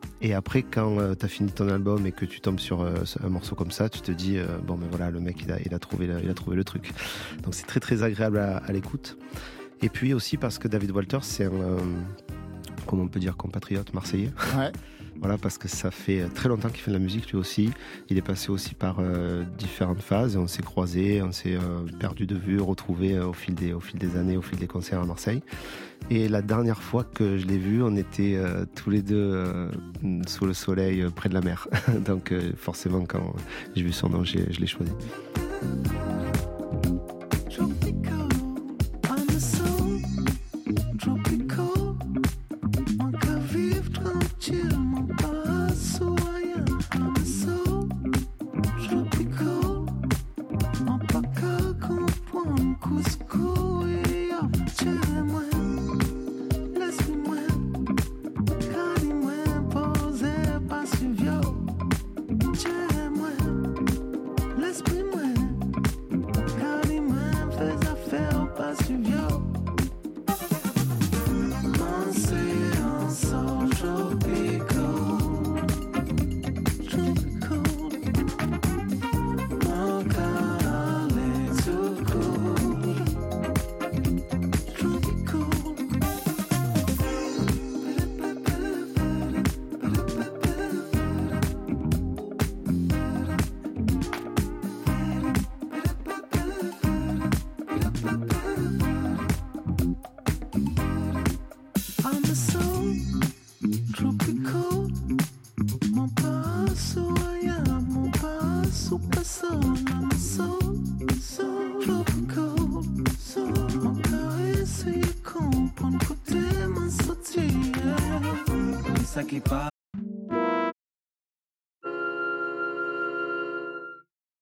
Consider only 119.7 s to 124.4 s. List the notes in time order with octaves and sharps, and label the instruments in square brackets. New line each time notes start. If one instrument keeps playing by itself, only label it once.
[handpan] G3 A3
[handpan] B3 F4 A#4 [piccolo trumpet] E4
[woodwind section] C#3 E3 F4 F6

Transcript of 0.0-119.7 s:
Et après, quand tu as fini ton album et que tu tombes sur euh, un morceau comme ça, tu te dis, euh, bon, ben voilà, le mec, il a, il a, trouvé, le- il a trouvé le truc. Donc c'est très très agréable à, à l'écoute. Et puis aussi parce que David Walters, c'est un, euh, comment on peut dire, compatriote marseillais. Ouais. Voilà, parce que ça fait très longtemps qu'il fait de la musique lui aussi. Il est passé aussi par euh, différentes phases. On s'est croisés, on s'est euh, perdu de vue, retrouvé euh, au fil des au fil des années, au fil des concerts à Marseille. Et la dernière fois que je l'ai vu, on était euh, tous les deux euh, sous le soleil euh, près de la mer. Donc euh, forcément, quand j'ai vu son nom, je l'ai choisi.